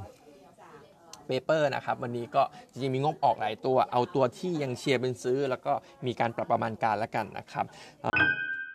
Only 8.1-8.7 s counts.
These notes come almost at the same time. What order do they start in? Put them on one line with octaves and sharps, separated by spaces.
F#6 D#7 G6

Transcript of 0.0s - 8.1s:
paper นะครับวันนี้ก็จริงมีงบออกหลายตัว เอาตัวที่ยังเชียร์เป็นซื้อ แล้วก็ มีการปรับประมาณการแล้วกันนะครับ